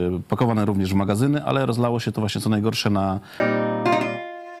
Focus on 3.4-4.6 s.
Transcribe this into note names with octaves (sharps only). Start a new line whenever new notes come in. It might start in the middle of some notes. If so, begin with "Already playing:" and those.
Already playing: A#2 G3 C4 D#4
F4
D#4
F4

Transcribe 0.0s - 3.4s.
pakowane również w magazyny, ale rozlało się to właśnie co najgorsze na,